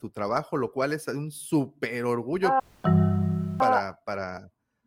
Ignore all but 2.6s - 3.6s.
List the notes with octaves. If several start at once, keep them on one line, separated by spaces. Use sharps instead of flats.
G2 E3 G3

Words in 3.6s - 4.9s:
para, para.